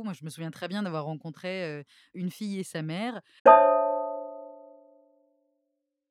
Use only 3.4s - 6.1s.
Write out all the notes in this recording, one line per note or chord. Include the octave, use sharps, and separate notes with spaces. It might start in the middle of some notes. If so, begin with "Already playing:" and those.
D4 C5 C#5 E5 A5 D#6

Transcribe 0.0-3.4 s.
Moi, je me souviens très bien d'avoir rencontré, une fille et sa mère.